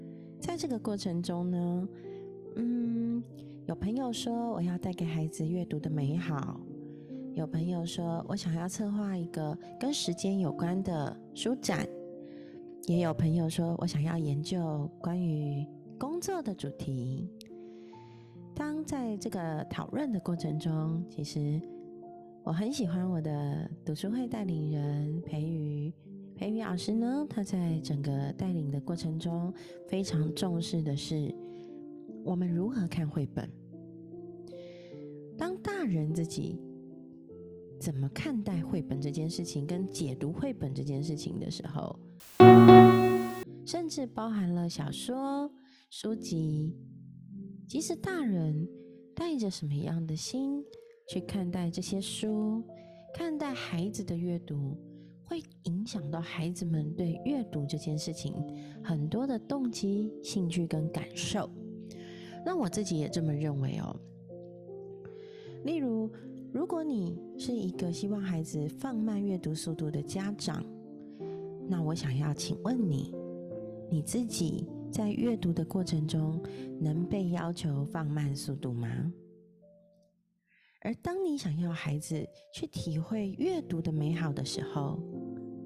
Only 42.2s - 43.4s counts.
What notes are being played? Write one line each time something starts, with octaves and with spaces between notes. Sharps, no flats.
A#2 F#4
F#4